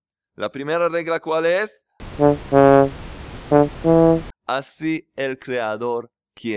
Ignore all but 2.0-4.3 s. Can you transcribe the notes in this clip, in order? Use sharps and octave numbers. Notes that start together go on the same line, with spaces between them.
D3
C#3
D3
E3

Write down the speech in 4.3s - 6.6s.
Así el Creador